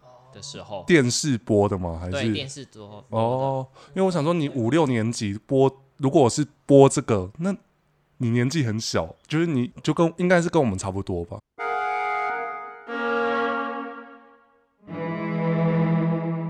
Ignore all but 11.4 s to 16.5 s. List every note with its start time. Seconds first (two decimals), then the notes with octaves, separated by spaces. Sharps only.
11.59 G#4 A#4 F5 F#5
12.88 A#3 C#4
14.86 E3 G#3